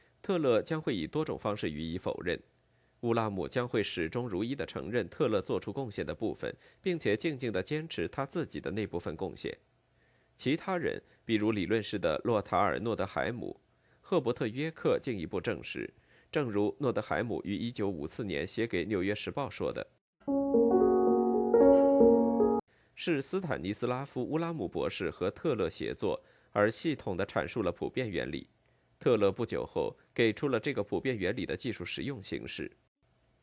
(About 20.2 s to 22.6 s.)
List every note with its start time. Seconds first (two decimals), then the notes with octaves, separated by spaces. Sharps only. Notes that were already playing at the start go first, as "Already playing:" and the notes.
20.27 C#4 C#5
20.54 A#3 A#4
20.71 F#4
20.80 G#4
21.07 A#3 A#4
21.34 G#4
21.54 A#4
21.60 C#4 C#5
22.00 A#3 A#4
22.40 G#4